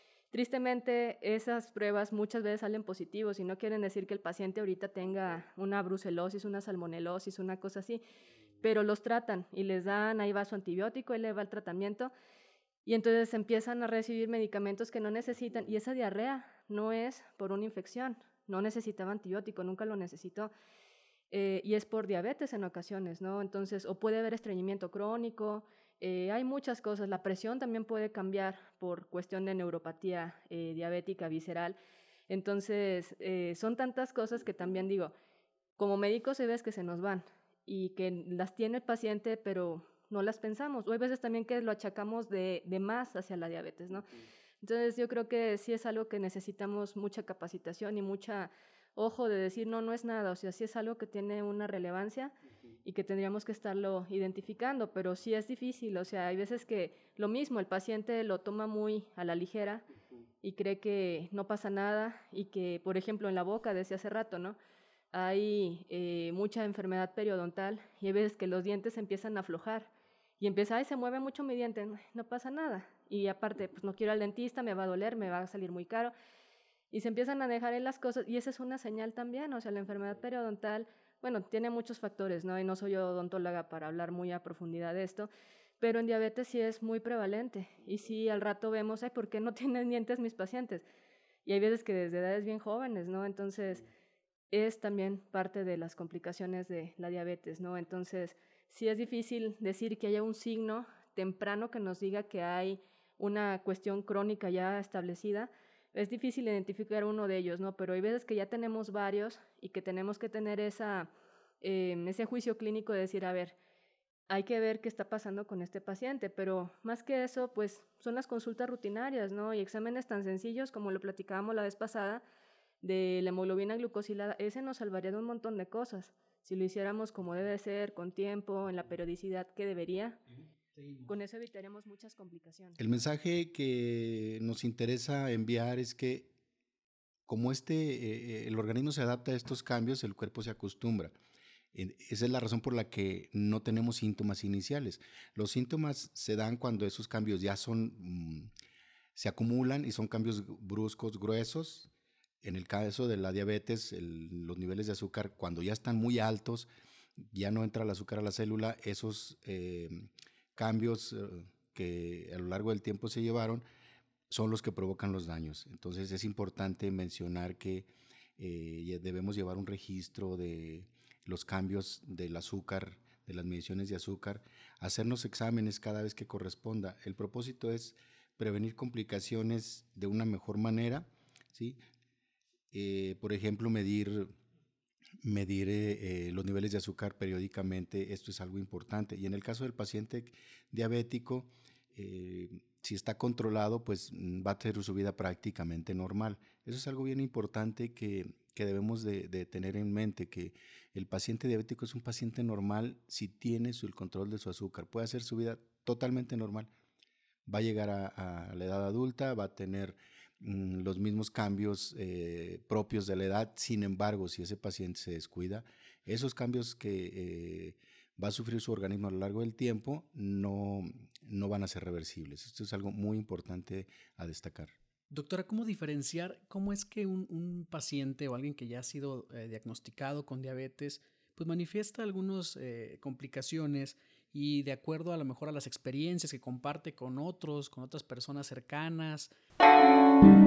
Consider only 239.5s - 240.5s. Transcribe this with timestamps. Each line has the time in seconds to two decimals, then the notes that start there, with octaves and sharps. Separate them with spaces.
239.60 D3 F#4 F5
239.81 C#4
240.22 G3 D#4